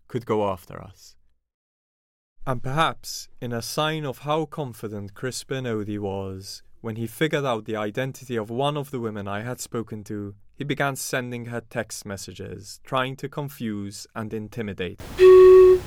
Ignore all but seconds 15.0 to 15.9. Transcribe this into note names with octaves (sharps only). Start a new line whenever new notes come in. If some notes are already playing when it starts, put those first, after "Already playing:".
F#4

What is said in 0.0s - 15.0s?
could go after us. And perhaps, in a sign of how confident Crispin Odey was, When he figured out the identity of one of the women I had spoken to, he began sending her text messages, trying to confuse and intimidate